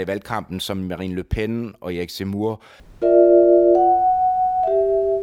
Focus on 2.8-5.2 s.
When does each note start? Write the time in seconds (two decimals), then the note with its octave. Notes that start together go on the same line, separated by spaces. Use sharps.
3.02 F4 A#4 D5 E5
3.75 F#5
4.63 G4 E5